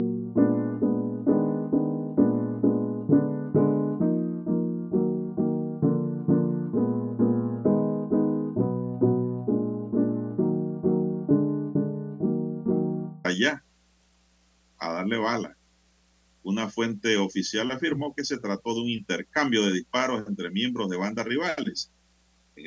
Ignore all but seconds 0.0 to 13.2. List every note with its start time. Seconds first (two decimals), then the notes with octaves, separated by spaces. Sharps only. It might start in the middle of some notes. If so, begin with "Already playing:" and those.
Already playing: A#2 F#3 A#3
0.35 A#2 G#3 B3 D4
0.81 A#2 G#3 B3 D4
1.26 D#3 G#3 B3 D4
1.72 D#3 G#3 B3 D4
2.17 A#2 G#3 B3 D4
2.63 A#2 G#3 B3 D4
3.09 D3 G#3 B3 D4
3.54 D3 G#3 B3 D4
4.00 F3 A#3 D#4
4.46 F3 A#3 D#4
4.91 D#3 F#3 A#3
5.37 D#3 F#3 A#3
5.82 D3 F3 A#3 D4
6.28 D3 F3 A#3 D4
6.73 A#2 G#3 B3
7.19 A#2 G#3 B3
7.65 D#3 G#3 B3 D#4
8.10 D#3 G#3 B3 D#4
8.56 B2 F#3 B3
9.01 B2 F#3 B3
9.47 A#2 G#3 D4
9.92 A#2 G#3 D4
10.38 D#3 F#3 A#3
10.83 D#3 F#3 A#3
11.28 D3 G#3 D4
11.75 D3 G#3 D4
12.20 D#3 F#3 A#3
12.65 D#3 F#3 A#3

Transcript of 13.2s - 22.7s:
allá a darle bala. Una fuente oficial afirmó que se trató de un intercambio de disparos entre miembros de bandas rivales. En